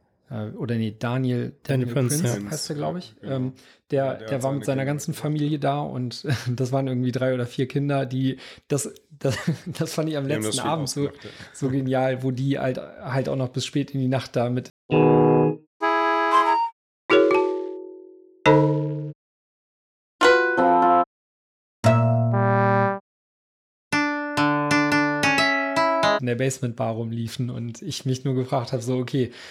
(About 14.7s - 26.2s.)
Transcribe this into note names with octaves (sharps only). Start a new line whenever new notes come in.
B2 D#3 G#4
E4 G#4
C6
A#5
E4 F#4 G#4 A#4 C#5
F#4 A5
D3 D#4 A4 C5 D#5 A5
F4 F#4 B4
F3 C4 B5
F4
A#2 E5
G3
D4
D3
D4
D4
C#4
E5
E4
G#3